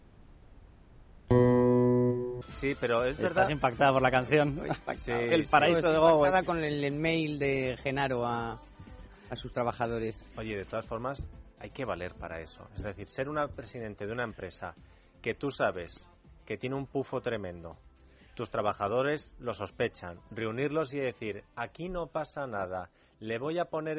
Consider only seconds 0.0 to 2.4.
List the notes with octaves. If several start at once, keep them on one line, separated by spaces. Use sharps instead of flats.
B2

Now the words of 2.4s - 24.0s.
Sí, pero es Estás verdad. impactada por la canción. Sí, el sí. paraíso Estoy de Gowes. impactada con el, el mail de Genaro a, a sus trabajadores. Oye, de todas formas, hay que valer para eso. Es decir, ser una presidente de una empresa que tú sabes que tiene un pufo tremendo, tus trabajadores lo sospechan, reunirlos y decir, aquí no pasa nada, le voy a poner